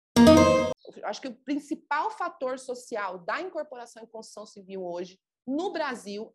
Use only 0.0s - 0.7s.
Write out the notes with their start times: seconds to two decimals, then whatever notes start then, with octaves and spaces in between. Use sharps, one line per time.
0.16 A#3
0.27 D#4
0.37 C5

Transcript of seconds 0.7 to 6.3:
Eu acho que o principal fator social da incorporação em construção civil hoje, no Brasil,